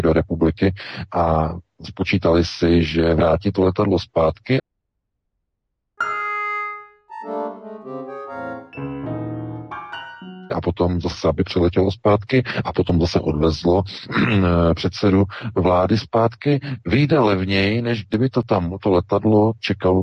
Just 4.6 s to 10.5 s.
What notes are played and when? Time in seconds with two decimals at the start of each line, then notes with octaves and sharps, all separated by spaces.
6.00 G#4 F6
7.10 A5 A#5
7.23 G3 A3 A#3 D4 A4
7.59 G#3 A3
7.84 C#3 C4 G4
8.08 G#4 C#5 G5
8.28 E2 A2 C4 C#5 F5 A#5
8.73 C#2 B4 E7
9.03 D#1 D#2 E3 D#4
9.71 G#5 C#6 D6 F6 G6
9.92 A#5 F#6 F7
10.21 F#3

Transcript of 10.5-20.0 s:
a potom zase, aby přiletělo zpátky a potom zase odvezlo předsedu vlády zpátky, vyjde levněji, než kdyby to tam to letadlo čekalo